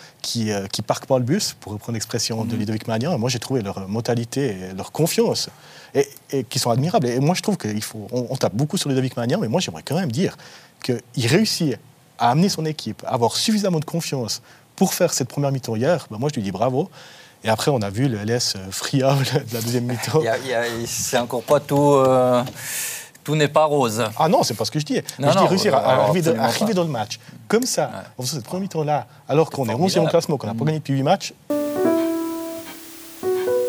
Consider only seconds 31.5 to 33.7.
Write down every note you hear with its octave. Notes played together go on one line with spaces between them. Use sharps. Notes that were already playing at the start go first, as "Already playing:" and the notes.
Already playing: D4
F#4
E4
F#4
B4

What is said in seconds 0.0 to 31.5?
qui ne qui parque pas le bus, pour reprendre l'expression de Ludovic Magnan. Moi, j'ai trouvé leur mentalité et leur confiance, et, et qui sont admirables. Et moi, je trouve qu'il faut. On, on tape beaucoup sur Ludovic Magnan, mais moi, j'aimerais quand même dire qu'il réussit à amener son équipe, à avoir suffisamment de confiance pour faire cette première mi-temps hier. Ben, moi, je lui dis bravo. Et après, on a vu le LS friable de la deuxième mi-temps. C'est encore pas tout. euh, tout n'est pas rose. Ah non, c'est pas ce que je dis. Non, je dis réussir à, euh, arriver, de- dans le match. Comme ça, Ouais. en faisant cette première mi-temps-là, alors qu'on est 11e au classement, qu'on n'a pas gagné depuis 8 matchs,